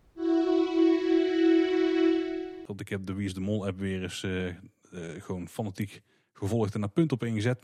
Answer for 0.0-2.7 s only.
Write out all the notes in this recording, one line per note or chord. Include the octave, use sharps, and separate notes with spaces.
E4 F#4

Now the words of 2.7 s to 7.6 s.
Want ik heb de Wie is de Mol app weer eens gewoon fanatiek gevolgd en naar punt op ingezet.